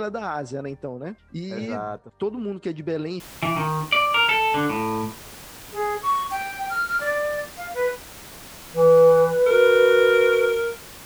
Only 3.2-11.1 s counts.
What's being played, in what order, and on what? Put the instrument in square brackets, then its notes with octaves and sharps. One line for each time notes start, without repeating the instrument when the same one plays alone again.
[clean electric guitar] E3
D#3
D5
A#4
A4
D3
A2
[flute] G#4
C#6
G5
F6
F6
D5
F5
B4
[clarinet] E3 [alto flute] B4
[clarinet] F#4 [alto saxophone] A#4